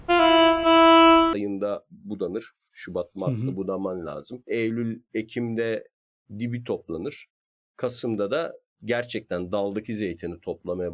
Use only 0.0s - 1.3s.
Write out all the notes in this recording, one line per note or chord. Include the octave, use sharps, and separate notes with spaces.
F4
E4
E4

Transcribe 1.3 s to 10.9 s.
ayında budanır. Şubat Mart'ta budaman lazım. Eylül Ekim'de dibi toplanır. Kasım'da da gerçekten daldaki zeytini toplamaya